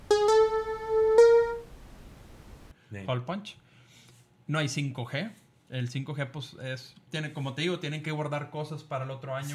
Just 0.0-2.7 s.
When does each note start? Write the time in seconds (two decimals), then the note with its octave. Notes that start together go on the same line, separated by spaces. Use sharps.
0.11 G#4
0.28 A4
1.18 A#4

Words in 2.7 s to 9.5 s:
el Sí. Punch. No hay 5G. El 5G, pues, es. Tiene, como te digo, tienen que guardar cosas para el otro año.